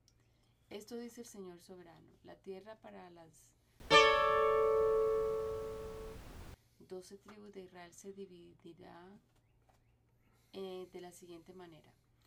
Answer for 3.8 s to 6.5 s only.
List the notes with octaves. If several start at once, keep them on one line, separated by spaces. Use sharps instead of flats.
A4 C#5 D5